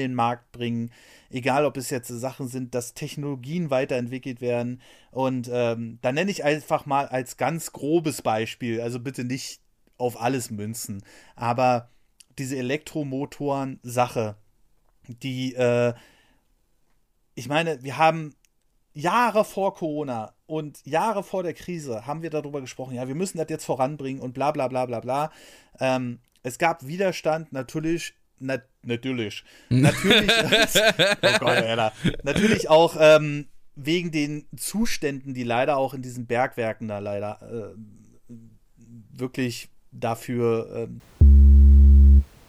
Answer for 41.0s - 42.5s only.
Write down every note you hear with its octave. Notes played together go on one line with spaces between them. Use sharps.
C#2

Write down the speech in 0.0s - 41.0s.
den Markt bringen, egal ob es jetzt Sachen sind, dass Technologien weiterentwickelt werden. Und ähm, da nenne ich einfach mal als ganz grobes Beispiel, also bitte nicht auf alles münzen, aber diese Elektromotoren-Sache, die, äh, ich meine, wir haben Jahre vor Corona und Jahre vor der Krise haben wir darüber gesprochen, ja, wir müssen das jetzt voranbringen und bla bla bla bla bla. Ähm, es gab Widerstand, natürlich, na, natürlich, natürlich, oh Gott, Alter, natürlich auch ähm, wegen den Zuständen, die leider auch in diesen Bergwerken da leider äh, wirklich dafür äh,